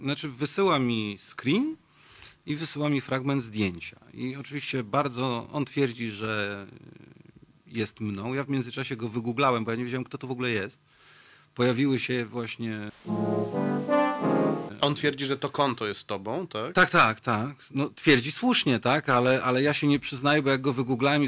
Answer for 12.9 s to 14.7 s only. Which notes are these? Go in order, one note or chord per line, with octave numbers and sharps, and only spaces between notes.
A2 F3 G#3
D3 G3 A3 B3
C4 D4
C3 D#3 F3 G#3 A3 C#4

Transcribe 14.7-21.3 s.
On twierdzi, że to konto jest tobą, tak? Tak, tak, tak. No, twierdzi słusznie, tak, ale, ale ja się nie przyznaję, bo jak go wygooglałem i